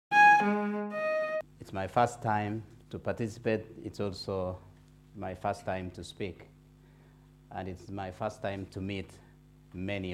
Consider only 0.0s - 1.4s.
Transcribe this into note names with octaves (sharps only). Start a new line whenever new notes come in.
G#5
G#3
D#5